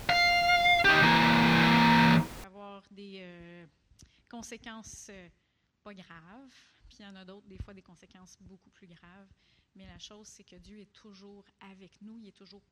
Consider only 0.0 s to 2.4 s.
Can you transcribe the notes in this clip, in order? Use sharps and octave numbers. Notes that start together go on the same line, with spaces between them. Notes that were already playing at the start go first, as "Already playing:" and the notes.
F5
D#4 G4
E3 A#3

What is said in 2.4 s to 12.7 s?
y avoir des euh, conséquences euh, pas graves, puis il y en a d'autres, des fois, des conséquences beaucoup plus graves. Mais la chose, c'est que Dieu est toujours avec nous, il est toujours